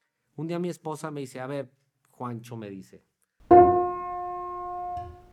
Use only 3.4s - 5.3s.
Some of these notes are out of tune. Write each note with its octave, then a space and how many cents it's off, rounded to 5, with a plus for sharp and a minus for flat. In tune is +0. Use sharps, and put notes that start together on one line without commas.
F4 +35